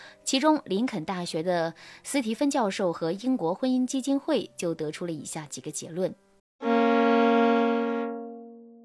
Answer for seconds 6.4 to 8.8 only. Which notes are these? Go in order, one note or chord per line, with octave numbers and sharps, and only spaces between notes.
A#3 C#4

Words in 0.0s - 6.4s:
其中，林肯大学的斯蒂芬教授和英国婚姻基金会就得出了以下几个结论。